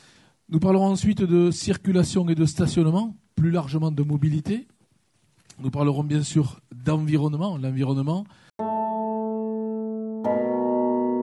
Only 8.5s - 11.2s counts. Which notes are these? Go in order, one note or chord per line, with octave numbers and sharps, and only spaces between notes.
A3
B2 A#4